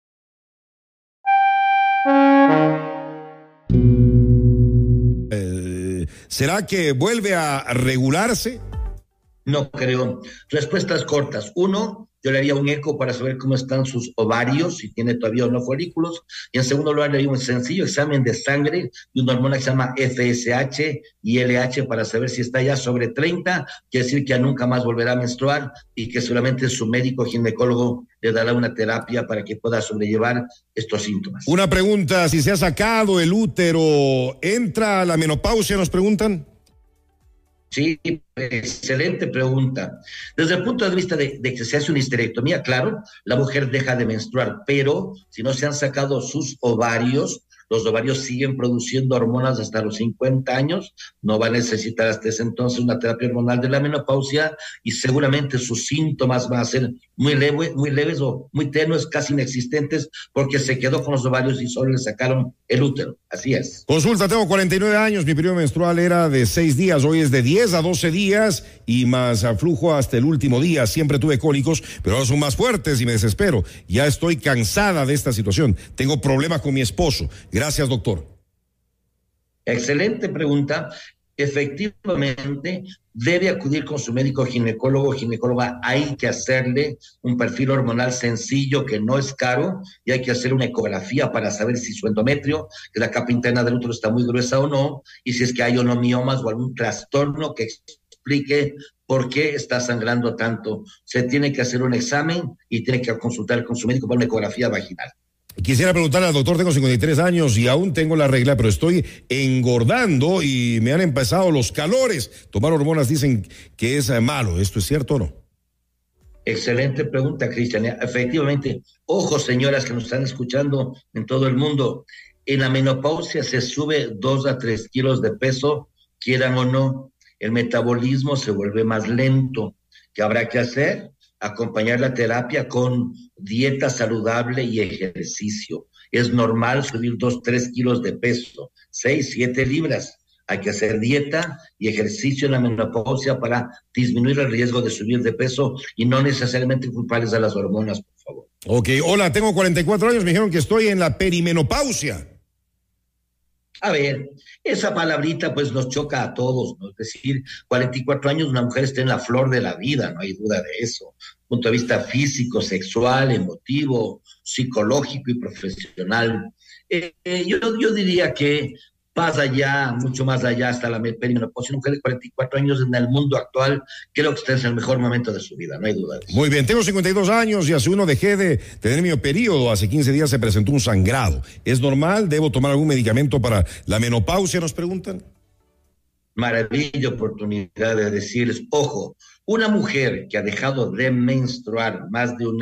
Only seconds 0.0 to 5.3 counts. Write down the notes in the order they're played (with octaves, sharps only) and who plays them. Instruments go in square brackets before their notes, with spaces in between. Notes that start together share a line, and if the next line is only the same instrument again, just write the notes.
[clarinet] G5
[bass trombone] C#4
D#3
[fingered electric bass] A#1 B2